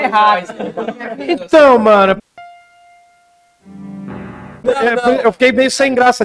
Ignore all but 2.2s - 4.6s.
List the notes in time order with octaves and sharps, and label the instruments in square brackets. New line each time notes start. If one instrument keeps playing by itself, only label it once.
[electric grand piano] F5
[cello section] F2 D3 G3
[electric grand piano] A#1 E2 B2